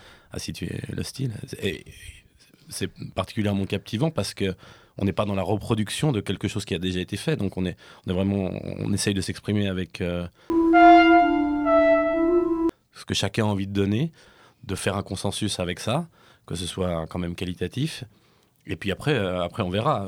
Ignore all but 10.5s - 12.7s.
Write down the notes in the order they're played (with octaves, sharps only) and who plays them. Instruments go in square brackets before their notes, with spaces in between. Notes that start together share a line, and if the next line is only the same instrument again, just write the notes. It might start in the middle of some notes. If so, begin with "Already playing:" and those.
Already playing: [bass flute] E4
[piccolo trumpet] F5
[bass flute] D4
[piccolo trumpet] E5
[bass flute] E4
F4
E4